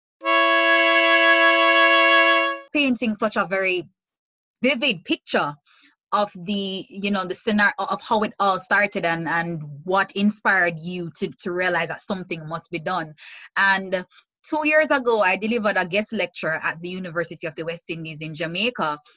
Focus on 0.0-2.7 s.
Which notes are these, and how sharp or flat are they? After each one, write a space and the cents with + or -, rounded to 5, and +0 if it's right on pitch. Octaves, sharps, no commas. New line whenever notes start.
E4 +20 C#5 +0